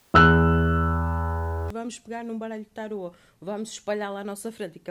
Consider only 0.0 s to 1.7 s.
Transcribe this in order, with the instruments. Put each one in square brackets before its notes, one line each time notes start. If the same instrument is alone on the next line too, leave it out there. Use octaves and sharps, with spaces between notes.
[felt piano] E2 E6 F#6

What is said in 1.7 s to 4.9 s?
vamos pegar num baralho de tarô, vamos espalhar lá à nossa frente e que